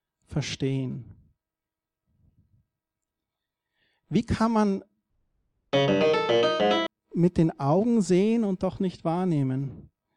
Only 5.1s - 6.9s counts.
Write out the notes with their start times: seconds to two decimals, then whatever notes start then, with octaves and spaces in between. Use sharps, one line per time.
5.73 C#3
5.88 G2
6.01 D#3
6.14 A4
6.29 A#2
6.43 D#4
6.60 G#2
6.71 E4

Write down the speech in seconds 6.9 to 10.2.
mit den Augen sehen und doch nicht wahrnehmen?